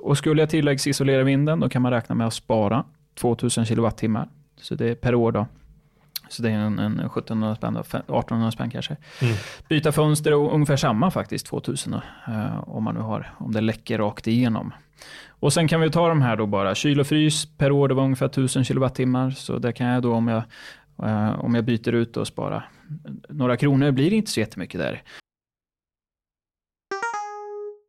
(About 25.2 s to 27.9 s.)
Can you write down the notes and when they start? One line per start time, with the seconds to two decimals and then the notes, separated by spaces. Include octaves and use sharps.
26.91 G4
27.02 A#4
27.14 G#4